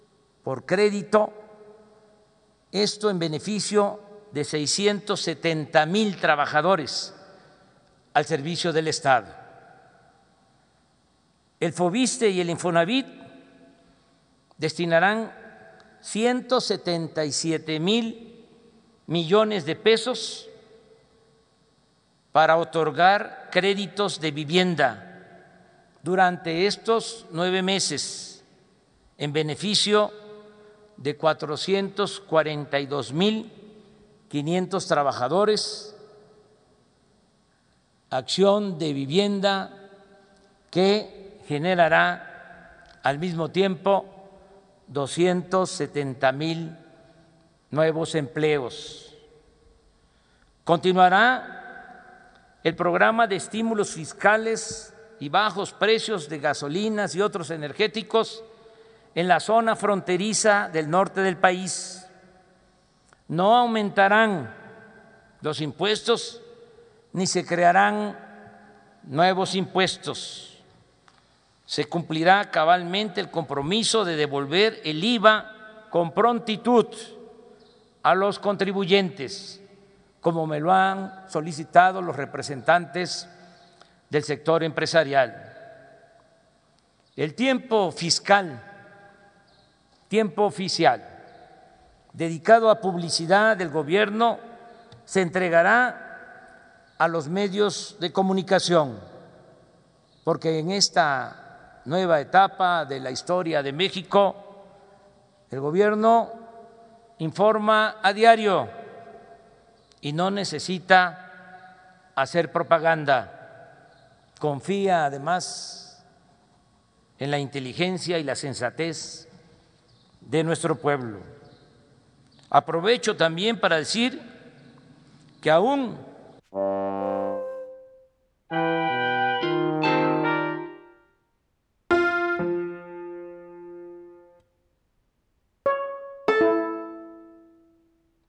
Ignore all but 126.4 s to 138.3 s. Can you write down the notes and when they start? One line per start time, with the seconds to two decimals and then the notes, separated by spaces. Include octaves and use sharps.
126.55 G2 D5
126.99 C5
128.52 E3 B4 G5
128.90 B2
129.43 D#3 F4
129.83 C4 F4 G4 A5
130.24 A#4 D5
131.91 F4
132.39 F3
135.66 C#5
136.28 A4
136.41 E4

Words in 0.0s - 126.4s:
por crédito, esto en beneficio de 670 mil trabajadores al servicio del Estado. El FOBISTE y el Infonavit destinarán 177 mil millones de pesos para otorgar créditos de vivienda durante estos nueve meses en beneficio de 442 mil 500 trabajadores, acción de vivienda que generará al mismo tiempo 270 mil nuevos empleos. Continuará el programa de estímulos fiscales y bajos precios de gasolinas y otros energéticos en la zona fronteriza del norte del país. No aumentarán los impuestos ni se crearán nuevos impuestos se cumplirá cabalmente el compromiso de devolver el IVA con prontitud a los contribuyentes, como me lo han solicitado los representantes del sector empresarial. El tiempo fiscal, tiempo oficial, dedicado a publicidad del gobierno, se entregará a los medios de comunicación, porque en esta nueva etapa de la historia de México, el gobierno informa a diario y no necesita hacer propaganda. Confía además en la inteligencia y la sensatez de nuestro pueblo. Aprovecho también para decir que aún